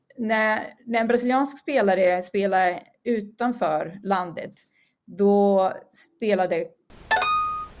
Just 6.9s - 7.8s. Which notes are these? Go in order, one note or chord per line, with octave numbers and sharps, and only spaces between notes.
A5
F#5
D#6